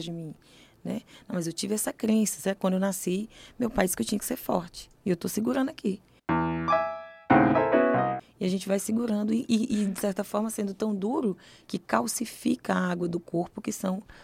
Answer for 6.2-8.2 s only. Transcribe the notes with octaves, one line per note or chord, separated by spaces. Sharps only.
E2
E5 G#5 D6
D#2 A2 C#3 C4 F#5 G5
E4 A4 A#4 C5 E5 G#5
B3 C#4 E4 F#4 B4 C#5
C2 D#5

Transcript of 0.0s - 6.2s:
de mim. Né? Não, mas eu tive essa crença. Quando eu nasci, meu pai disse que eu tinha que ser forte. E eu estou segurando aqui.